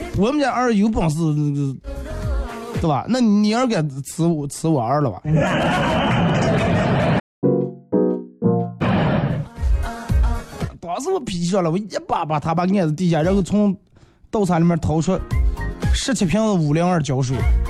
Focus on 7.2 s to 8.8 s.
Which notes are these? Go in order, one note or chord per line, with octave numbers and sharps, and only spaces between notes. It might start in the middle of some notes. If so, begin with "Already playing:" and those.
C#3 F#3 A#3 F4 B4
F#3 B3 D#4 G#4 B4
A#2 F3 A#3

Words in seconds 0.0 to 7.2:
我们家儿有本事，对吧？那你儿该吃我吃我儿了吧？